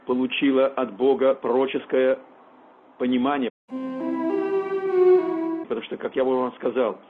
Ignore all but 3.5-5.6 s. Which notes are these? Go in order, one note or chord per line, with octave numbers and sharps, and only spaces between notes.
C4
E4
G4
F#4
E4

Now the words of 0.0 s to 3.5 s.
получила от Бога пророческое понимание,